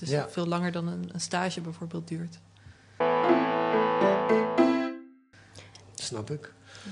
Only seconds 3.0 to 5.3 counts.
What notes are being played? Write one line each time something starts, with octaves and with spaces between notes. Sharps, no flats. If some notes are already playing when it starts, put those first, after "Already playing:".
Already playing: A2 E3 B3
F4
C4 E4
A3
G3
A3
C4 E4